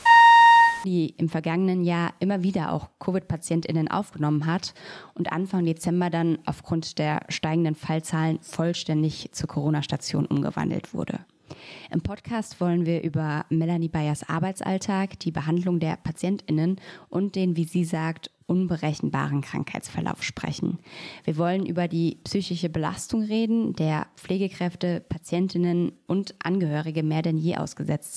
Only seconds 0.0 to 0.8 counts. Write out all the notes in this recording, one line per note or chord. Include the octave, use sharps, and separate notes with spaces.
A#5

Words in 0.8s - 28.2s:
die im vergangenen Jahr immer wieder auch Covid-PatientInnen aufgenommen hat und Anfang Dezember dann aufgrund der steigenden Fallzahlen vollständig zur Corona-Station umgewandelt wurde. Im Podcast wollen wir über Melanie Bayers Arbeitsalltag, die Behandlung der PatientInnen und den, wie sie sagt, unberechenbaren Krankheitsverlauf sprechen. Wir wollen über die psychische Belastung reden, der Pflegekräfte, Patientinnen und Angehörige mehr denn je ausgesetzt